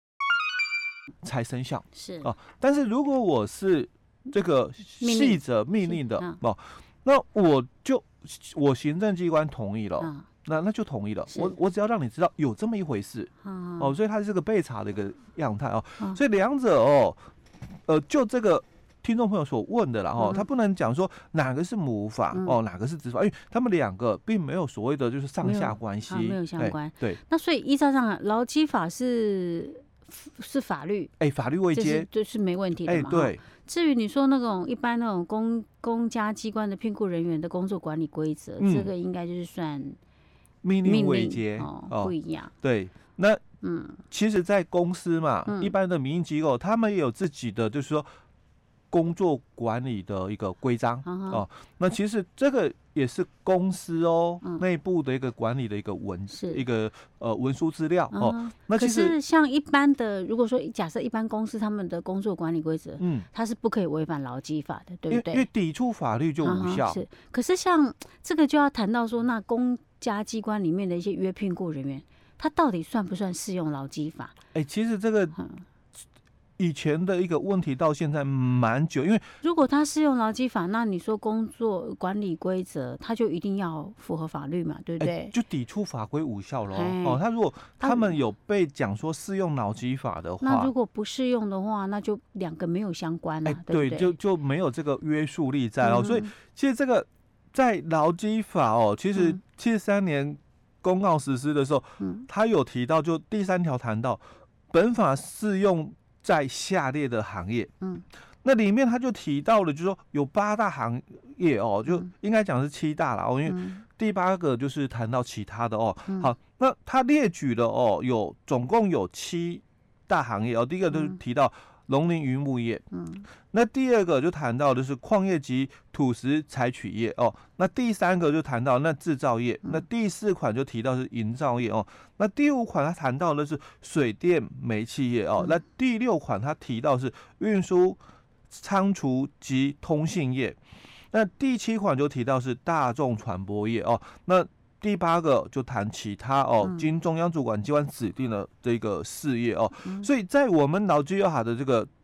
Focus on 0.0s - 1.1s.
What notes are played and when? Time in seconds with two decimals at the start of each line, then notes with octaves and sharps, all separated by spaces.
0.20 C#6
0.30 F6
0.40 D#6
0.49 F#6
0.59 D7